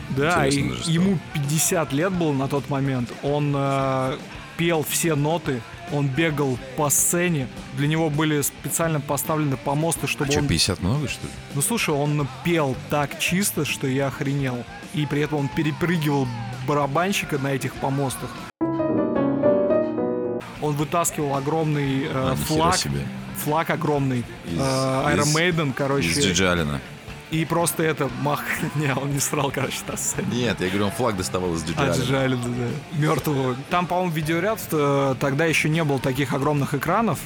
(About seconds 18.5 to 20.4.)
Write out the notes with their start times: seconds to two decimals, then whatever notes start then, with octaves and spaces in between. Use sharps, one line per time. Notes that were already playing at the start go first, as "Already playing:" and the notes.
18.61 C#2 E4 E5
18.79 D#4 D#5
18.88 B2 G3 A#3
18.97 D4 D5
19.15 C#2 C#4 C#5
19.43 B2 G3 A#3 D4 D5
19.70 A#2 D#4 D#5
19.97 F#3 B3
20.25 A#2